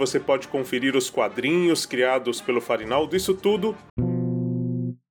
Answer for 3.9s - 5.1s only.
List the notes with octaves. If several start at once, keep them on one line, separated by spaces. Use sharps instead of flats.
B2 F3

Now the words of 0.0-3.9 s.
você pode conferir os quadrinhos criados pelo Farinaldo, isso tudo